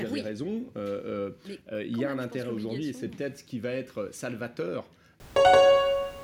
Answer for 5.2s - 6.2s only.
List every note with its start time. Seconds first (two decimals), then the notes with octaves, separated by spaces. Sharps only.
5.36 C#5
5.45 F#5
5.53 C#5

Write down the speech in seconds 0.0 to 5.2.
avez Oui. raison. euh, euh, euh, il y a un intérêt aujourd'hui et c'est peut-être ce qui va être salvateur euh,